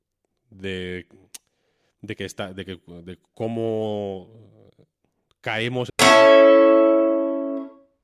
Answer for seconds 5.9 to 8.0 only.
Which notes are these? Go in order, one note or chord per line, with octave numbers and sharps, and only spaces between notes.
C#4 E4 A4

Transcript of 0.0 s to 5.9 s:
de, de que está de que de cómo caemos